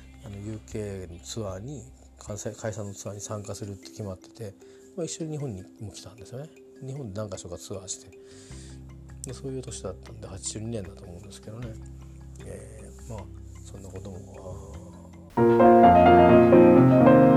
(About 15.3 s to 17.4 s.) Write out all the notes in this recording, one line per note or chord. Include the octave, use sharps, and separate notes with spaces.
A#2 A#4
A#3 F4 C5
F2 F5
D#5
F3 A#3 F5
D#5
A#2 D#5
F3 C4 D#4
C3
D#5
D#3 A#3
C5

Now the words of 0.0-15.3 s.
あの UK のツアーに関西解散のツアーに参加するって決まってて、まあ、一緒に日本にも来たんですよね。日本で何か所かツアーして。でそういう年だったんで82年だと思うんですけどね、えー、まあそんなことも